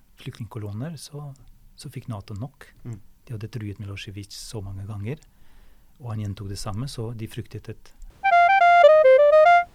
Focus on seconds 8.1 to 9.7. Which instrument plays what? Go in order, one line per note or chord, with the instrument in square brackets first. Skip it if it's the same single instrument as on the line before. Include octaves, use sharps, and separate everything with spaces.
[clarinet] G5
F5
G5
F5
D5
D#5
C5
D5
D#5
F5